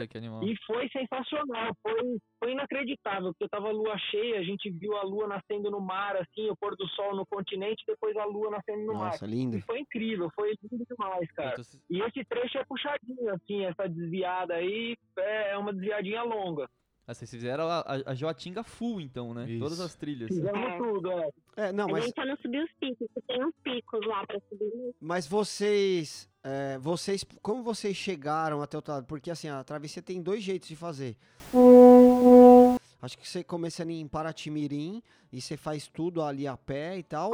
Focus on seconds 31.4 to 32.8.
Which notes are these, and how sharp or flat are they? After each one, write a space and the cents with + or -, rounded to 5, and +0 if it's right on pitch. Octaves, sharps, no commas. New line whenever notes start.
B3 +10
B3 +5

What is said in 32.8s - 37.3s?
Acho que você começa em Paraty-Mirim e você faz tudo ali a pé e tal.